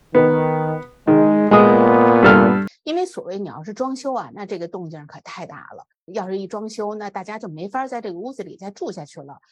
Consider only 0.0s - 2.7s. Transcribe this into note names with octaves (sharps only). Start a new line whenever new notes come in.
D#3 B3
D#3 G#3
A#2 G#3 B3 D#6
G2 A4 F6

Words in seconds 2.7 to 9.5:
因为所谓你要是装修啊，那这个动静可太大了。要是一装修，那大家就没法在这个屋子里再住下去了。